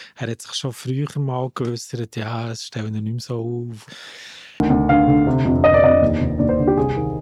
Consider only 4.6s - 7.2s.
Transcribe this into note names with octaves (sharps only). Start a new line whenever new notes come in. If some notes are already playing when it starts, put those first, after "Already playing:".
Already playing: D2 D#3
D2
D3 F5
D3
C3
F2
C3 D#5
D5
F2 D#5
D#2
D#2
D#2 D5
C5
D3
G4
C2 G#4
D#3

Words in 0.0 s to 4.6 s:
er hat sich schon früher mal geäussert, ja, es stellen ihn nicht mehr so auf.